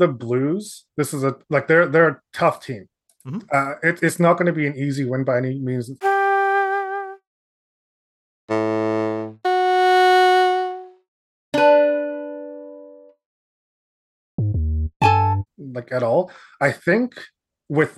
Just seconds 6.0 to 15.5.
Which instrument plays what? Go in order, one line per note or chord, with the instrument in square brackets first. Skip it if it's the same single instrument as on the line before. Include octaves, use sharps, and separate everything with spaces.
[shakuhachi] G4
[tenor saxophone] A2
F#4
[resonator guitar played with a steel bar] D4 B4
[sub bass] G#2
D#2
[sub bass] G2 [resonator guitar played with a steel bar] A4 G#5 A5